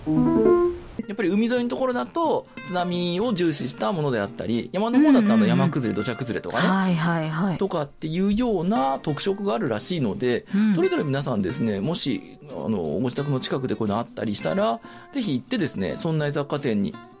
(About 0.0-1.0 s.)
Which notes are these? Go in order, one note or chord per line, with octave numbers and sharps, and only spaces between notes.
D#3
B3
E4
A3
F4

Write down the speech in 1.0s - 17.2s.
やっぱり海沿いのところだと、津波を重視したものであったり、山の方だとあの山崩れ、土砂崩れとかね、はいはいはい。とかっていうような特色があるらしいので、うんそれぞれ皆さんですね、もし、あの、ご自宅の近くでこういうのあったりしたら、ぜひ行ってですね、そんな雑貨店に